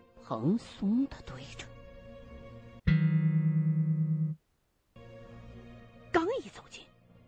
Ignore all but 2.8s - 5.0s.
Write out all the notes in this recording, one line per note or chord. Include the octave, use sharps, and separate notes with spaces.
D#3 E3 F#3